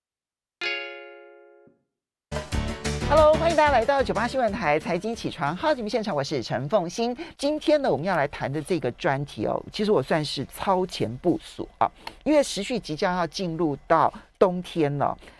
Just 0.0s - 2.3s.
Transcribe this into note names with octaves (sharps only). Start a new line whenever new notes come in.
F4 G#4 C#5